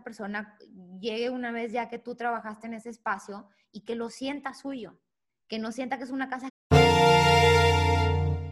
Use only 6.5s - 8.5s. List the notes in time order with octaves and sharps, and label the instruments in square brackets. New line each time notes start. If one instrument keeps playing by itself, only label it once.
[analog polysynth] F2 D3 [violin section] A#4 F5 A5